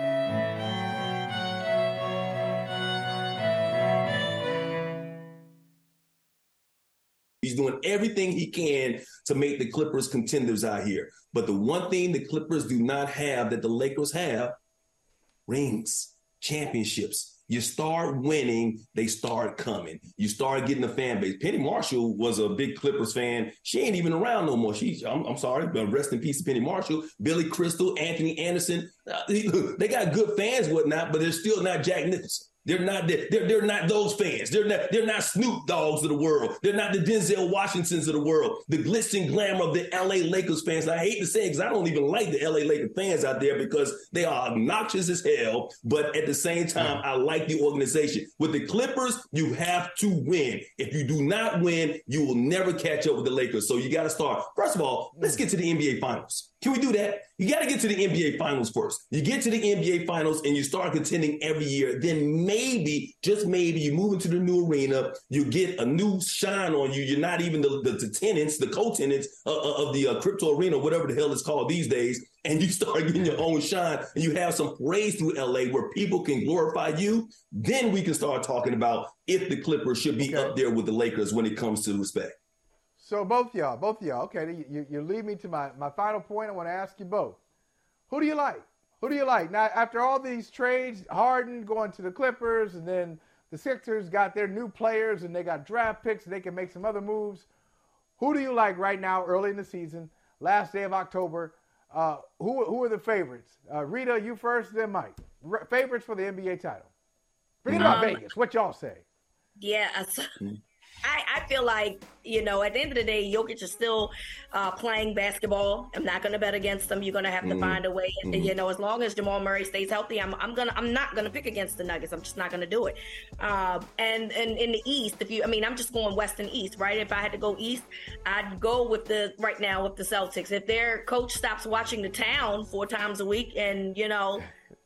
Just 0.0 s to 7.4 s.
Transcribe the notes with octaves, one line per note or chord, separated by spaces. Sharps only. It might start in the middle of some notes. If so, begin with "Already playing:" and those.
Already playing: C#3 E5
A2 E3
A2 F#3 G5
B2 F#3
A2 F#3 F#5
B2 F#3 E5
B2 F#3 C#5
B2 F#3 E5
B2 F#3 F#5
B2 F#3
A2 E3 E5
B2 F#3
A2 E3 D5
C#3 E3 B4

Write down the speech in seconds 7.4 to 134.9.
He's doing everything he can to make the Clippers contenders out here. But the one thing the Clippers do not have that the Lakers have rings, championships. You start winning, they start coming. You start getting a fan base. Penny Marshall was a big Clippers fan. She ain't even around no more. She's, I'm, I'm sorry, but rest in peace to Penny Marshall. Billy Crystal, Anthony Anderson. Uh, they got good fans, whatnot, but they're still not Jack Nicholson. They're not they're, they're not those fans. They're not they're not Snoop Doggs of the world. They're not the Denzel Washingtons of the world. The glitz and glamour of the LA Lakers fans. I hate to say it because I don't even like the LA Lakers fans out there because they are obnoxious as hell. But at the same time, I like the organization. With the Clippers, you have to win. If you do not win, you will never catch up with the Lakers. So you got to start. First of all, let's get to the NBA Finals. Can we do that? You got to get to the NBA Finals first. You get to the NBA Finals and you start contending every year. Then maybe, just maybe, you move into the new arena. You get a new shine on you. You're not even the, the, the tenants, the co-tenants of, of the uh, crypto arena, whatever the hell it's called these days. And you start getting your own shine and you have some praise through LA where people can glorify you. Then we can start talking about if the Clippers should be okay. up there with the Lakers when it comes to respect. So both y'all, both y'all, okay, you, you lead me to my, my final point. I want to ask you both. Who do you like? Who do you like? Now, after all these trades, Harden going to the Clippers, and then the Sixers got their new players, and they got draft picks, and they can make some other moves. Who do you like right now, early in the season, last day of October? Uh, who, who are the favorites? Uh, Reeta, you first, then Mike. R- favorites for the NBA title. Forget um, about Vegas. What y'all say? Yeah, I, I feel like, you know, at the end of the day, Jokic is still uh, playing basketball. I'm not going to bet against them. You're going to have to mm-hmm. find a way. Mm-hmm. You know, as long as Jamal Murray stays healthy, I'm, I'm gonna I'm not going to pick against the Nuggets. I'm just not going to do it. Uh, and and in the East, if you, I mean, I'm just going West and East, right? If I had to go East, I'd go with the right now with the Celtics. If their coach stops watching the town four times a week, and you know